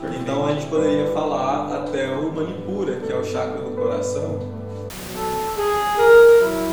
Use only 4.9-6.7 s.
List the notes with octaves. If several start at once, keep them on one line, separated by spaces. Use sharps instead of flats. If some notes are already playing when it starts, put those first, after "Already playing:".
Already playing: B2 F#3
A4
G#4
A#4
F#3 E4